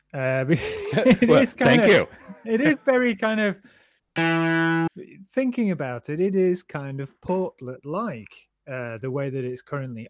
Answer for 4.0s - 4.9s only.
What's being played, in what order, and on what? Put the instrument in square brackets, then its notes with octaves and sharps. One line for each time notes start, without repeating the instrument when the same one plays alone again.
[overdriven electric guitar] E3